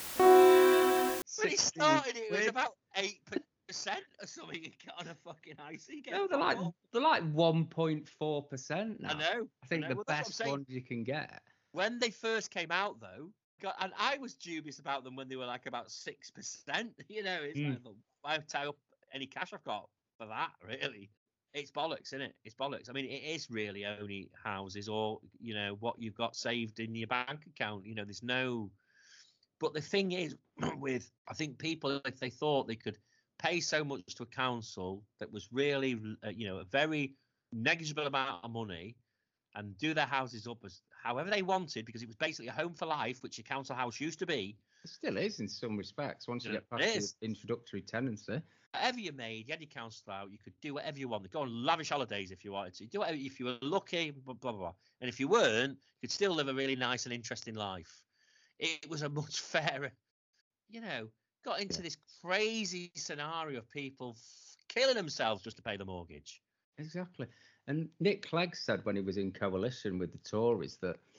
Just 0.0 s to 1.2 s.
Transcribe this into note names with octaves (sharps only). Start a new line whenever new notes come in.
C4 E4 F#4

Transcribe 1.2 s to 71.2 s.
When it started, it was about eight percent or something. You get on a fucking. You get No, they're like fucked they're like 1.4 percent now. I know. I think know. the Well, that's what I'm best ones you can get. when they first came out though God, and i was dubious about them when they were like about six percent you know it's Mm. like why tie up any cash i've got for that really. It's bollocks isn't it? It's bollocks. I mean it is really only houses or you know what you've got saved in your bank account you know there's no but the thing is with i think people if they thought they could pay so much to a council that was really uh, you know a very negligible amount of money and do their houses up as however they wanted because it was basically a home for life, which a council house used to be. It still is in some respects once you get past the introductory tenancy. Whatever you made, you had your council out, you could do whatever you wanted. Go on lavish holidays if you wanted to. Do whatever if you were lucky, blah blah blah. And if you weren't, you could still live a really nice and interesting life. It was a much fairer, you know, got into Yeah. this crazy scenario of people f- killing themselves just to pay the mortgage. Exactly. And Nick Clegg said when he was in coalition with the Tories that